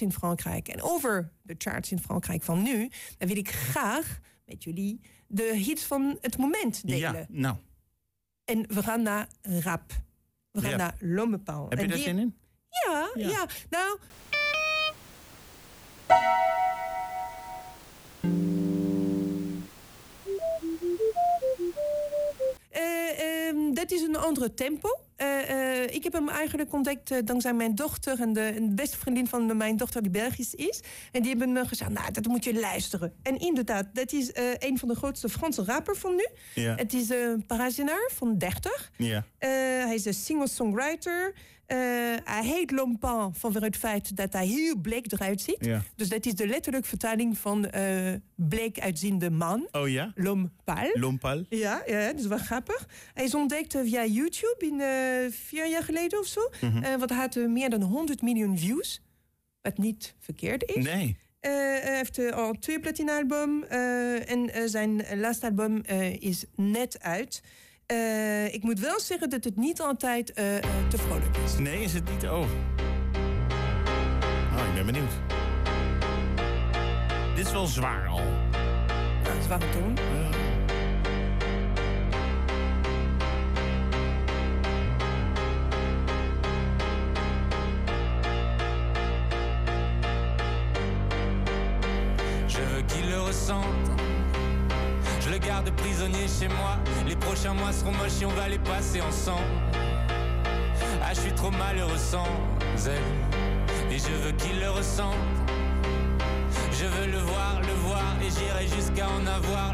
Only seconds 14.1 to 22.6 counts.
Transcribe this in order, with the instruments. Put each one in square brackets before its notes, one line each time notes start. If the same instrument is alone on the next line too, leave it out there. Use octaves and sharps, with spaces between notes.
[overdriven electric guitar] D5
D#5
[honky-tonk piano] E5 F#5 A#5
[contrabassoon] G2 [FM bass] F3
[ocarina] G4
E5
E4
F4
A4
F5
C5
F4
D5
D5
C5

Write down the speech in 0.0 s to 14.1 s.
in Frankrijk. En over de charts in Frankrijk van nu, dan wil ik graag met jullie de hits van het moment delen. Ja, nou, En we gaan naar rap. We gaan Rap. naar L'Homme heb je daar zin in? Ja, Ja. ja. nou,